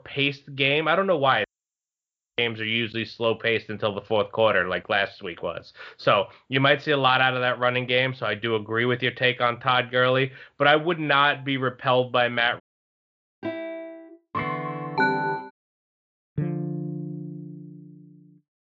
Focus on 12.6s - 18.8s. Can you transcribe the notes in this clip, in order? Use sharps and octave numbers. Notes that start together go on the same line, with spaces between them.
E4 G4
D3 E3 B3 C6 C#6 C7
G3 C4 G4 A5 F#6
D3 F3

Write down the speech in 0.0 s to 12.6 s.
paced game. I don't know why games are usually slow paced until the fourth quarter, like last week was. So you might see a lot out of that running game. So I do agree with your take on Todd Gurley, but I would not be repelled by Matt